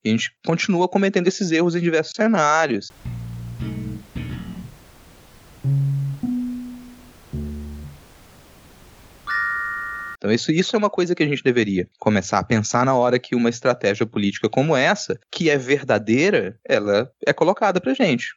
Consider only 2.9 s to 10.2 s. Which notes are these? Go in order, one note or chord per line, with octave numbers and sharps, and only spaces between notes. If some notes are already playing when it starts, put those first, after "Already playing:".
A#1
B1 G#2 G#3 A3
A#1 D#2 A2 D3
D1 A#1
C#3
B3
D2
D6 F6 F#6 A6 A#6